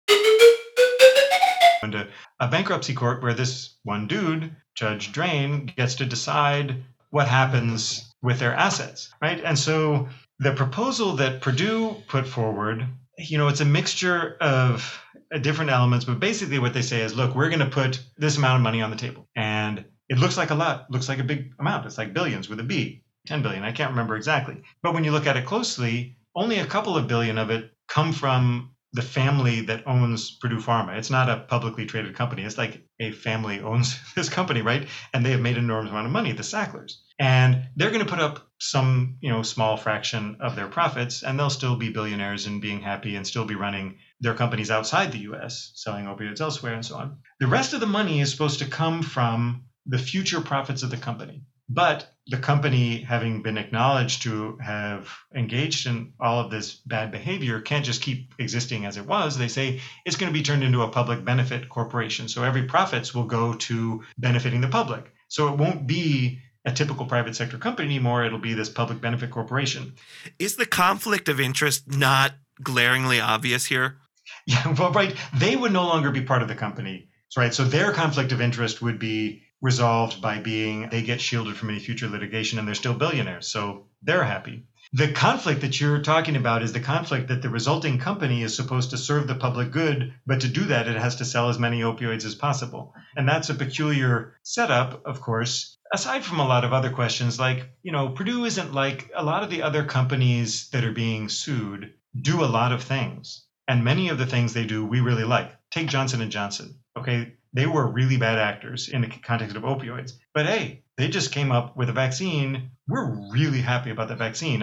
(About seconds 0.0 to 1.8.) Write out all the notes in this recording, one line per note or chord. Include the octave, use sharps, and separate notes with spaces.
G#4
A4
A#4
B4
C5
C#5
F#5
G5
F#5
F5